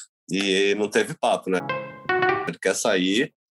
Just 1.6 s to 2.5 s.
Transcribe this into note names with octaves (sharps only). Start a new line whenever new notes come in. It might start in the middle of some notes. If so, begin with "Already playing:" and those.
Already playing: C#3 E3 G#3 C#4
C5
F#4
F#4
G4